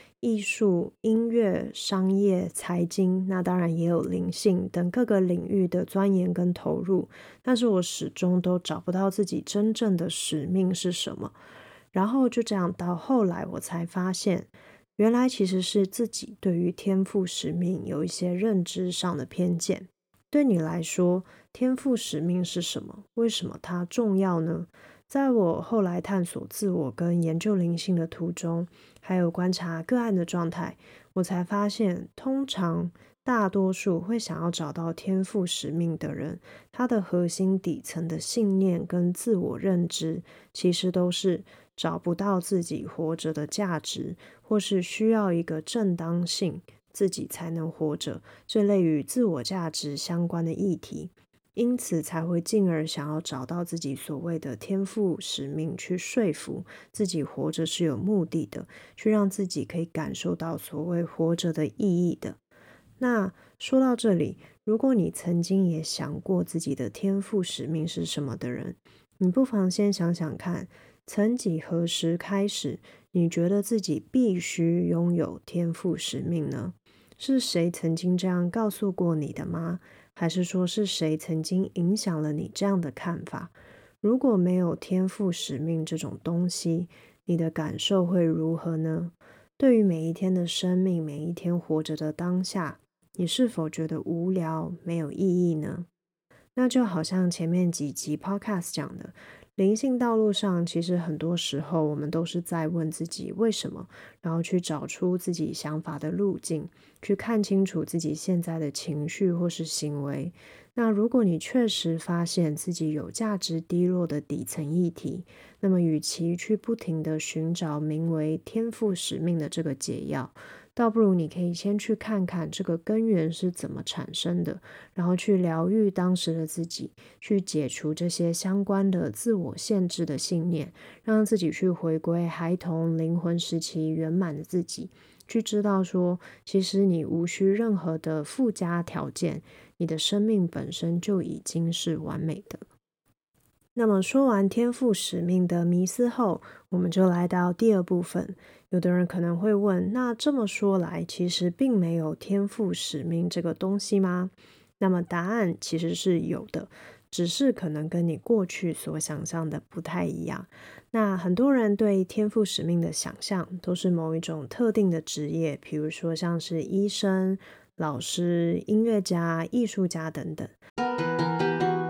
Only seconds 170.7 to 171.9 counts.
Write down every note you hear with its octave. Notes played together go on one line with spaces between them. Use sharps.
B3 A#4
E3 B4
E3 A#4
B3 G4
E3 F#4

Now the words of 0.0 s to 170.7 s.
艺术、音乐、商业、财经，那当然也有灵性等各个领域的钻研跟投入，但是我始终都找不到自己真正的使命是什么。然后就这样到后来，我才发现，原来其实是自己对于天赋使命有一些认知上的偏见。对你来说，天赋使命是什么？为什么它重要呢？在我后来探索自我跟研究灵性的途中，还有观察个案的状态，我才发现，通常大多数会想要找到天赋使命的人，他的核心底层的信念跟自我认知，其实都是找不到自己活着的价值，或是需要一个正当性。自己才能活着，这类与自我价值相关的议题，因此才会进而想要找到自己所谓的天赋使命，去说服自己活着是有目的的，去让自己可以感受到所谓活着的意义的。那说到这里，如果你曾经也想过自己的天赋使命是什么的人，你不妨先想想看，曾几何时开始，你觉得自己必须拥有天赋使命呢？是谁曾经这样告诉过你的吗？还是说是谁曾经影响了你这样的看法？如果没有天赋使命这种东西，你的感受会如何呢？对于每一天的生命，每一天活着的当下，你是否觉得无聊、没有意义呢？那就好像前面几集 Podcast 讲的。灵性道路上，其实很多时候我们都是在问自己为什么，然后去找出自己想法的路径，去看清楚自己现在的情绪或是行为。那如果你确实发现自己有价值低落的底层议题，那么与其去不停的寻找名为天赋使命的这个解药，倒不如你可以先去看看这个根源是怎么产生的，然后去疗愈当时的自己，去解除这些相关的自我限制的信念，让自己去回归孩童灵魂时期圆满的自己。去知道说，其实你无需任何的附加条件，你的生命本身就已经是完美的。那么说完天赋使命的迷思后，我们就来到第二部分。有的人可能会问：那这么说来，其实并没有天赋使命这个东西吗？那么答案其实是有的。只是可能跟你过去所想象的不太一样。那很多人对天赋使命的想象都是某一种特定的职业，比如说像是医生、老师、音乐家、艺术家等等。